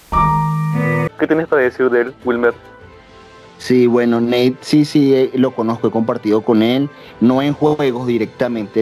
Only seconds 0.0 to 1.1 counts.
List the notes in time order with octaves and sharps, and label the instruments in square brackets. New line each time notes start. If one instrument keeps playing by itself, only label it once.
[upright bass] D#3 G#3 [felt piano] A#5 D6
[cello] A#2 B3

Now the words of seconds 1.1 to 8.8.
¿Qué tienes para decir de él, Wilmer? Sí, bueno, Nate, sí, sí, eh, lo conozco, he compartido con él, no en juegos directamente,